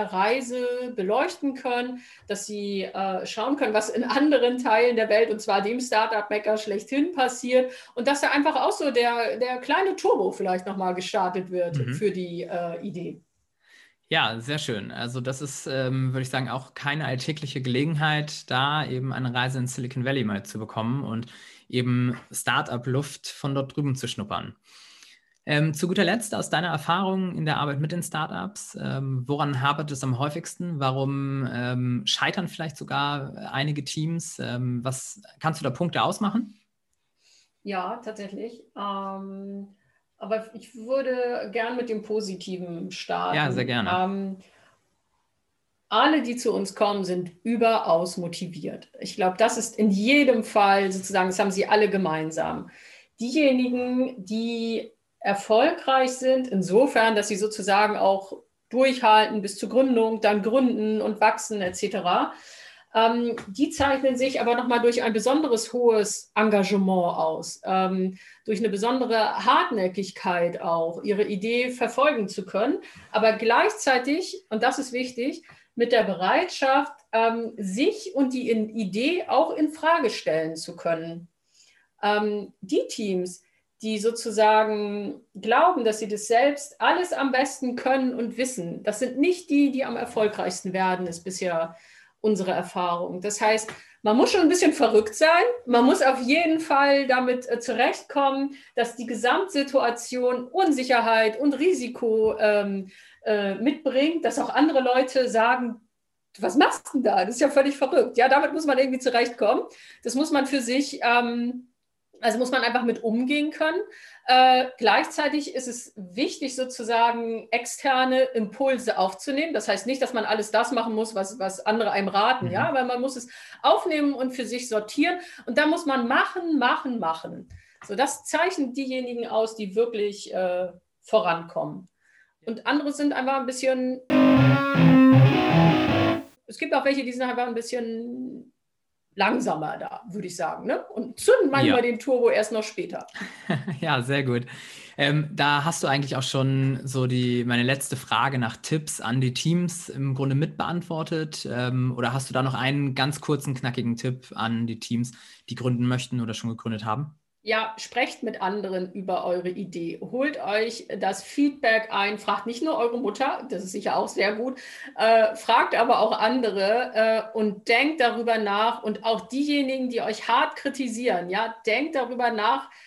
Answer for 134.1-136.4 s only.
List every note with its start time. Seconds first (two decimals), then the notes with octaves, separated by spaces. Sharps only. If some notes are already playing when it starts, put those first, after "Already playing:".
Already playing: C4 D#4
134.37 C3 C#4
134.75 E3 G#3 C4
135.12 C3 C#4
135.25 G#4
135.32 D#4 F#4
135.50 E3 G#3 E4 G#4
135.69 D#4 F#4
135.88 G#2 C#4 E4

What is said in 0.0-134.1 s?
Reise beleuchten können, dass sie äh, schauen können, was in anderen Teilen der Welt, und zwar dem Startup-Mecker schlechthin passiert und dass da einfach auch so der, der kleine Turbo vielleicht nochmal gestartet wird mhm. für die äh, Idee. Ja, sehr schön. Also das ist, ähm, würde ich sagen, auch keine alltägliche Gelegenheit, da eben eine Reise in Silicon Valley mal zu bekommen und eben Startup-Luft von dort drüben zu schnuppern. Ähm, zu guter Letzt, aus deiner Erfahrung in der Arbeit mit den Startups, ähm, woran hapert es am häufigsten? Warum ähm, scheitern vielleicht sogar einige Teams? Ähm, was kannst du da Punkte ausmachen? Ja, tatsächlich. Ähm, aber ich würde gern mit dem Positiven starten. Ja, sehr gerne. Ähm, alle, die zu uns kommen, sind überaus motiviert. Ich glaube, das ist in jedem Fall sozusagen, das haben sie alle gemeinsam. Diejenigen, die erfolgreich sind, insofern, dass sie sozusagen auch durchhalten bis zur Gründung, dann gründen und wachsen etc., ähm, die zeichnen sich aber nochmal durch ein besonderes hohes Engagement aus, ähm, durch eine besondere Hartnäckigkeit auch, ihre Idee verfolgen zu können, aber gleichzeitig, und das ist wichtig, mit der Bereitschaft, ähm, sich und die Idee auch in Frage stellen zu können. Ähm, die Teams, die sozusagen glauben, dass sie das selbst alles am besten können und wissen, das sind nicht die, die am erfolgreichsten werden, ist bisher unsere Erfahrung. Das heißt, man muss schon ein bisschen verrückt sein. Man muss auf jeden Fall damit äh, zurechtkommen, dass die Gesamtsituation Unsicherheit und Risiko ähm, äh, mitbringt, dass auch andere Leute sagen, was machst du denn da? Das ist ja völlig verrückt. Ja, damit muss man irgendwie zurechtkommen. Das muss man für sich ähm, also muss man einfach mit umgehen können. Äh, gleichzeitig ist es wichtig, sozusagen externe Impulse aufzunehmen. Das heißt nicht, dass man alles das machen muss, was, was andere einem raten, mhm. ja, weil man muss es aufnehmen und für sich sortieren. Und da muss man machen, machen, machen. So, das zeichnet diejenigen aus, die wirklich äh, vorankommen. Und andere sind einfach ein bisschen,